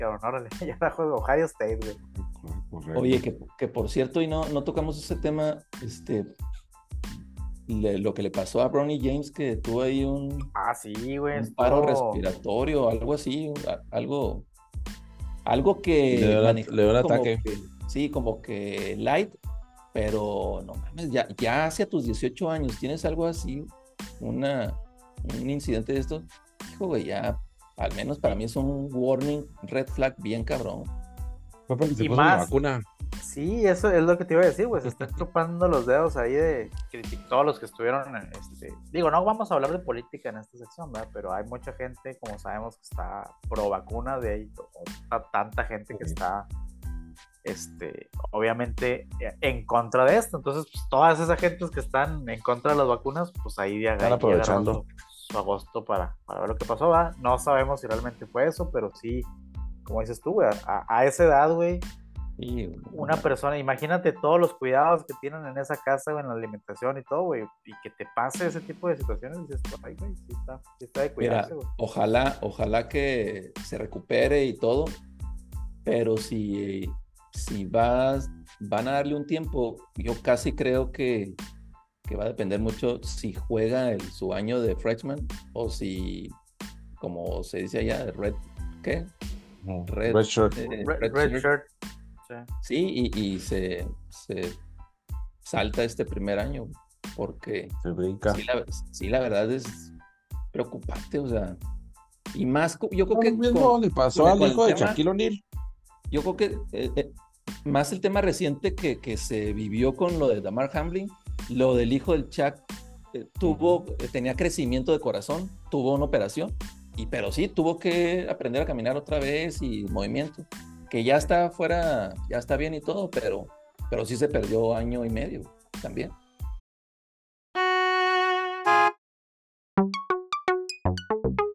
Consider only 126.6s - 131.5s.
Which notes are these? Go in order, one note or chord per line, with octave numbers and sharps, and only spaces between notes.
F#4
F4 G#4 G#5
G3
C#6
F#4
D6
F#4
D#7
F#2
F#6
A3
C2
G#4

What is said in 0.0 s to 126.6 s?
cabrón. Órale, ya ahora juega Ohio State, güey. Oye, que, que, por cierto, y no, no tocamos ese tema, este, lo que le pasó a Bronny James, que tuvo ahí un, ah, sí, güey, un paro respiratorio, algo así, algo, algo que le dio un ataque. sí, como que light, pero no mames, ya, ya hacia tus 18 años tienes algo así, una, un incidente de esto, hijo, güey, ya, al menos para mí es un warning, red flag bien cabrón. Y más, vacuna. Sí, eso es lo que te iba a decir, güey. Se están chupando los dedos ahí de todos los que estuvieron. Este... Digo, no vamos a hablar de política en esta sección, ¿verdad? Pero hay mucha gente, como sabemos, que está pro vacuna, de ahí, tanta gente que está, este, obviamente, en contra de esto. Entonces, pues, todas esas gentes que están en contra de las vacunas, pues ahí ya están aprovechando su, agosto para, para ver lo que pasó, ¿verdad? No sabemos si realmente fue eso, pero sí, como dices tú, güey, a, a esa edad, güey una persona, imagínate todos los cuidados que tienen en esa casa, en la alimentación y todo, güey, y que te pase ese tipo de situaciones, dices, ay, güey, sí está, sí está de cuidarse, Ojalá, ojalá que se recupere y todo, pero si, si vas, van a darle un tiempo, yo casi creo que, que va a depender mucho si juega el, su año de freshman o si, como se dice allá, red, ¿qué? Red, shirt. Eh, red, shirt Sí, y, se, salta este primer año porque se brinca. Sí la, verdad es preocupante, o sea, y más, yo creo que... mismo le pasó al hijo de Shaquille O'Neal. Yo creo que eh, eh, más el tema reciente que, que, se vivió con lo de Damar Hamlin, lo del hijo del Chuck, eh, tuvo, tenía crecimiento de corazón, tuvo una operación, y pero sí, tuvo que aprender a caminar otra vez y movimiento que ya está fuera, ya está bien y todo, pero, pero sí se perdió año y medio también.